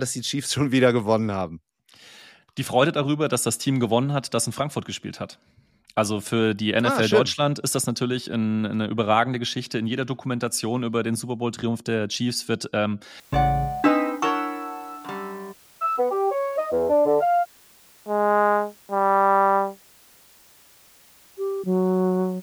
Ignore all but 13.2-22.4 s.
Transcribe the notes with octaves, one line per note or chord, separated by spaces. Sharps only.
A1 C#3 G#3 D5 F#5
C4 D4 D#4 B4 D#5 E6 B6
E4 A#4 C#5 F#5 A5 C#6 E6
F#2 G3
E6
B3
G4
C#5
D#5
E2
D4
D3
F5
G#3
G3
G4
F#3